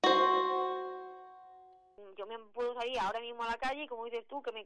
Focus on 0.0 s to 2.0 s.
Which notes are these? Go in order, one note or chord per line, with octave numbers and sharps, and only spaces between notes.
F#4 C5